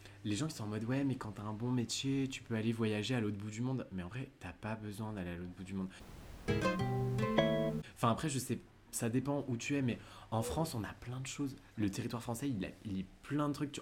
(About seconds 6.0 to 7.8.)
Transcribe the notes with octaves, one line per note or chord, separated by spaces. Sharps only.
C#2 G#2 B2 E4 G#4 A#4
F#3 G3 D#4 F4 C5
B2 G3 G4
A3 C5
D#3 A#3 E4 C#5 E5